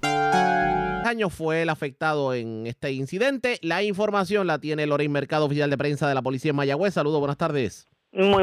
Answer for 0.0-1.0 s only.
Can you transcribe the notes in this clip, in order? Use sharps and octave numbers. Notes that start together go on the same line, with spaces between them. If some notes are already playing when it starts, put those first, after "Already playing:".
D3 F5 G5
F#3 F#5 G#5
G#1